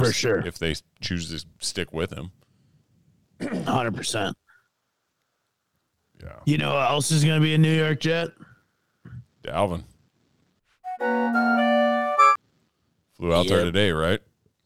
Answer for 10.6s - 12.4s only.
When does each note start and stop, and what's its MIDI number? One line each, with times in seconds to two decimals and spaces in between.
10.85 10.95 78
11.00 12.07 58
11.00 11.28 61
11.00 11.28 66
11.00 11.26 71
11.00 11.28 82
11.33 11.55 41
11.33 12.15 78
11.33 11.55 89
11.58 12.15 74
12.18 12.29 68
12.18 12.29 73
12.18 12.32 86
12.18 12.30 88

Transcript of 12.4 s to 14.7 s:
flew out there today, right?